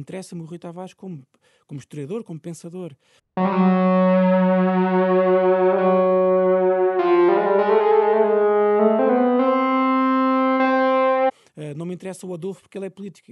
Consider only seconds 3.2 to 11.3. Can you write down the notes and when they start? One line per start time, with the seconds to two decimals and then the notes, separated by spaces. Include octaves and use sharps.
3.37 F#3
3.45 G3
3.52 F#3
5.72 G3
5.78 F#3
6.99 F3
7.28 G3
7.37 G#3
7.46 G3
7.59 G#3
7.69 A3
7.80 G#3
7.91 A3
8.02 G#3
8.13 A3
8.24 G#3
8.79 A3
8.99 C4
9.09 B3
9.39 C4
10.60 C4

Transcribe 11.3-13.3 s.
Uh, não me interessa o Adolfo porque ele é político.